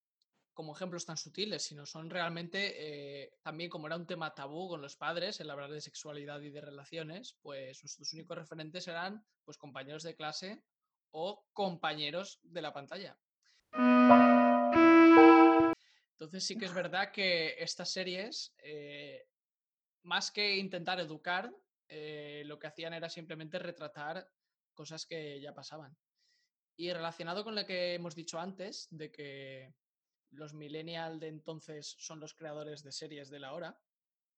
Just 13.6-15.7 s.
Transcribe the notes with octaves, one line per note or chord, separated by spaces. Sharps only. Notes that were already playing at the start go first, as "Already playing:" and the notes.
B3 D#5
D5 F5 B5
E4
A#4 G5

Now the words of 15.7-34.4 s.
Entonces sí que es verdad que estas series, eh, más que intentar educar, eh, lo que hacían era simplemente retratar cosas que ya pasaban. Y relacionado con lo que hemos dicho antes, de que los millennials de entonces son los creadores de series de la hora,